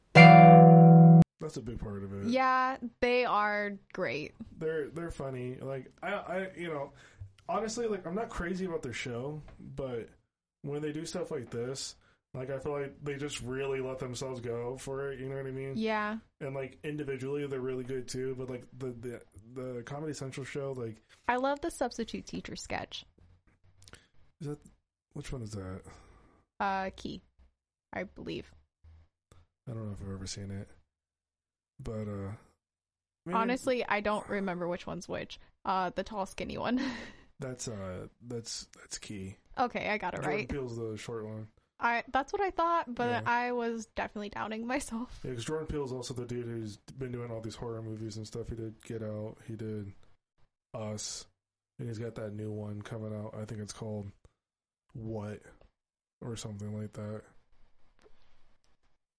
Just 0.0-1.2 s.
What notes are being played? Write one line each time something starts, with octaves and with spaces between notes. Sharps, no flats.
E3 F#3 D5 F5 C7 D7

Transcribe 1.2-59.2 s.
that's a big part of it Yeah, they are great. they're they're funny. Like I, I you know, honestly, like I'm not crazy about their show, but when they do stuff like this, like I feel like they just really let themselves go for it. You know what I mean? Yeah. And like individually, they're really good too. But like the the the Comedy Central show, like I love the substitute teacher sketch. is that which one is that? Uh, Key, I believe. I don't know if I've ever seen it, but uh, maybe Honestly, I don't remember which one's which. Uh, the tall, skinny one. that's uh that's that's key. okay, I got it right. Jordan right. Peele's the short one. I that's what I thought, but Yeah. I was definitely doubting myself. Yeah, because Jordan Peele's also the dude who's been doing all these horror movies and stuff. He did Get Out, he did Us, and he's got that new one coming out. I think it's called What or something like that.